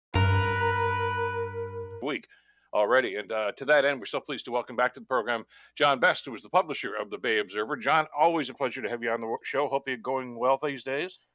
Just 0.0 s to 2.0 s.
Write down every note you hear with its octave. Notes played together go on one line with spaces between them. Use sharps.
G2 A#4 B4